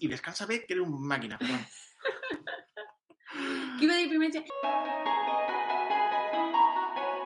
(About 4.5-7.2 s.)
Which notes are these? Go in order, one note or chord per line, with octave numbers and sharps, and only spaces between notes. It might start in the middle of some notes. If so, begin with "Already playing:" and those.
Already playing: C#5
D#4 E5 G#5
D#4
G#4 A#5 C#6
D#5
F#4 G#5 B5
F#4 E5 G#5
G#4 G#5 B5
D#5 G#5 B5
E4 B5 D#6
E4 A#5 C#6
F#4
C#5 G#5 B5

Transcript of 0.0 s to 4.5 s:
I descansa bé, que eres un màquina, Ferran. Qui va dir primer?